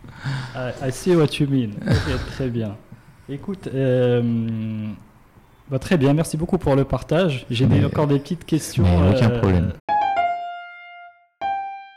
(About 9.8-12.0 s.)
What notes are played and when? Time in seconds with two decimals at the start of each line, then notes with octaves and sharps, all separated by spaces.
9.89 G#5
10.01 G5
10.16 F5
11.41 G5